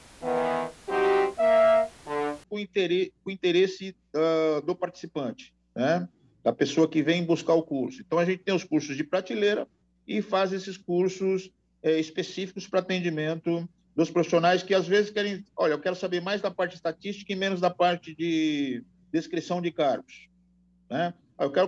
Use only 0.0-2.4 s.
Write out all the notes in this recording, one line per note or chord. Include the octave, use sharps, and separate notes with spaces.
D#3 E3 B3
F#3 G3 C4 D#4 F#4 G4
A#3 E5
D3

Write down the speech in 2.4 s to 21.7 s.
com o interesse, com o interesse uh, do participante, né? Da pessoa que vem buscar o curso. Então, a gente tem os cursos de prateleira e faz esses cursos é, específicos para atendimento dos profissionais que às vezes querem, olha, eu quero saber mais da parte estatística e menos da parte de descrição de cargos, né? Eu quero